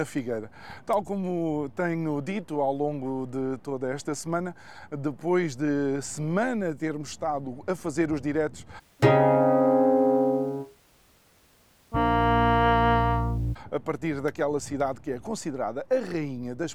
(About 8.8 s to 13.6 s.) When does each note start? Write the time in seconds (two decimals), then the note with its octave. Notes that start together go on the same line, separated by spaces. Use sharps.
9.02 C#3 C4 D#4 G4
11.94 A#1 A#3 D4